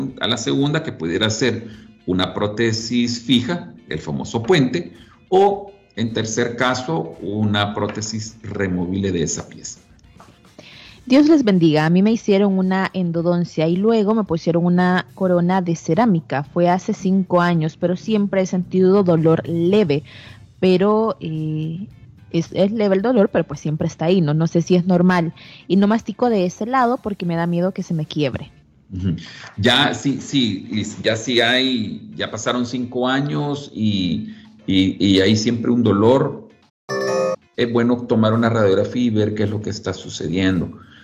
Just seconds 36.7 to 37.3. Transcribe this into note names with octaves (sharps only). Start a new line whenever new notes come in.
C2 D5
D5
F3 D#5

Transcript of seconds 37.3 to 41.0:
Es bueno tomar una radiografía y ver qué es lo que está sucediendo.